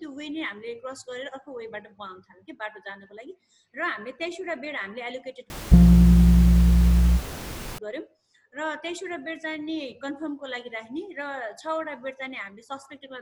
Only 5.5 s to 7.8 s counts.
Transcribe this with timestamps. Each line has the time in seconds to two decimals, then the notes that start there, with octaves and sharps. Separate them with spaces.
5.71 B1 F3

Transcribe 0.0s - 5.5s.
त्यो वे नै हामीले क्रस गरेर अर्को वेबाट बनाउन थाल्यौँ कि बाटो जानको लागि। र हामीले तेइसवटा बेड हामीले एलोकेटेड